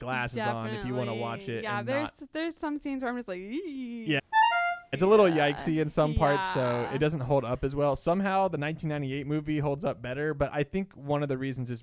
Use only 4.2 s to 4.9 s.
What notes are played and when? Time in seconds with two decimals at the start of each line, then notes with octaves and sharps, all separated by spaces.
4.33 A5
4.42 A#5
4.51 F5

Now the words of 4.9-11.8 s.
it's a little yikesy in some parts, so it doesn't hold up as well. Somehow the 1998 movie holds up better, but I think one of the reasons is